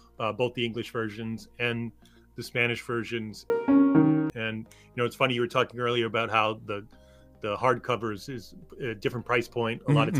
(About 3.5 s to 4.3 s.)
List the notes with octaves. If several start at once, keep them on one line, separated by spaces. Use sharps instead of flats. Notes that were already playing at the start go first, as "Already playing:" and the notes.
Already playing: A#4
C#4
D#3